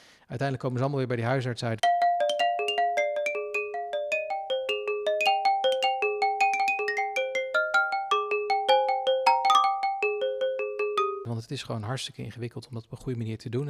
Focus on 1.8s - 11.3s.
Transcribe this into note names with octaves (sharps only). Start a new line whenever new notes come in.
F5 G7
F5
D5
G7
F5 F7
G#4
F7
F5
D5 C7
D5
D7
G#4
G#4 D#7
F5
D5
D#5 D#7
G5
C5
G#4 F7
G#4
D#5
D#7
G5 F7
G5
C5
G7
G5 F7
G#4
G5
G5 D#7
D7
G5
D#7
G#4
A#6
G5 C7
C5 D7
C5 C7
D#5 F6
G5 F6
G5
G#4 D6
G#4
G5
C5 G#5
G5
C5
G5 A#5
G5
D#6
D6
G5
G5
G#4
C5
C5
G#4
G#4
G4 D#6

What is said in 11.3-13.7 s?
Want het is gewoon hartstikke ingewikkeld om dat op een goede manier te doen.